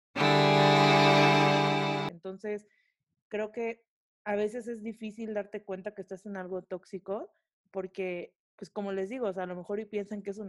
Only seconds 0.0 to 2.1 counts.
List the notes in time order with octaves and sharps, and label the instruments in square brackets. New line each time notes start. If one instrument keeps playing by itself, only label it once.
[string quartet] D3 G3 E4 G#4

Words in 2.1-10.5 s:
Entonces, creo que a veces es difícil darte cuenta que estás en algo tóxico porque pues como les digo, o sea, a lo mejor y piensan que es un